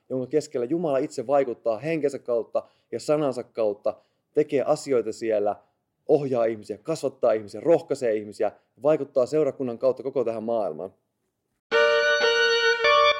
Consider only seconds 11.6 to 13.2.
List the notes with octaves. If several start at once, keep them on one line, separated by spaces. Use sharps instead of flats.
A#4 D5 F#6
A#4
D5 C#6 D6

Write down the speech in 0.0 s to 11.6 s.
jonka keskellä Jumala itse vaikuttaa henkensä kautta ja sanansa kautta, tekee asioita siellä, ohjaa ihmisiä, kasvattaa ihmisiä, rohkaisee ihmisiä, vaikuttaa seurakunnan kautta koko tähän maailmaan.